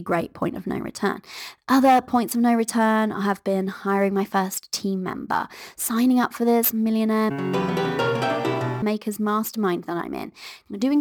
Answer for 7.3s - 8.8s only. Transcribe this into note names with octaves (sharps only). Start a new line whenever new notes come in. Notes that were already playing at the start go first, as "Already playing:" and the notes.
Already playing: C#3
F#3
E2 G4 B4
B3
G4 B4
C#3
B2 A#4 C#5
A#3
E5 G5
D4
B2 E4 G4
B2